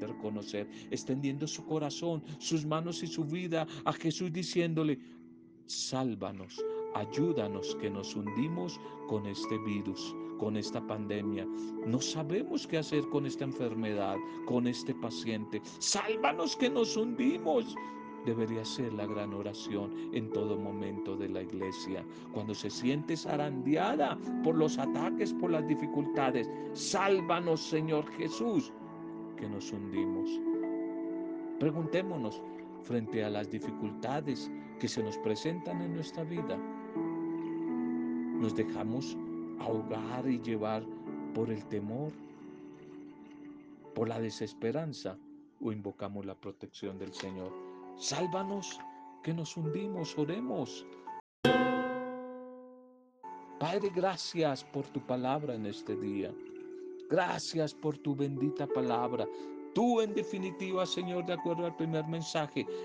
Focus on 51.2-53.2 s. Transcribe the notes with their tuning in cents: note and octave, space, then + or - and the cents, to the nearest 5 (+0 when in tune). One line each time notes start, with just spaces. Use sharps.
B3 +40 C5 +0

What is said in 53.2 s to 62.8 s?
Padre, gracias por tu palabra en este día. Gracias por tu bendita palabra. Tú en definitiva, Señor, de acuerdo al primer mensaje,